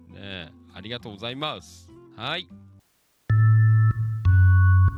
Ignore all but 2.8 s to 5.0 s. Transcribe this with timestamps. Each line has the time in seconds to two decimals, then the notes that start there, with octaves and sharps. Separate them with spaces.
3.30 A2
4.25 F#2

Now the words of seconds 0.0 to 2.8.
ね。ありがとうございます。はい。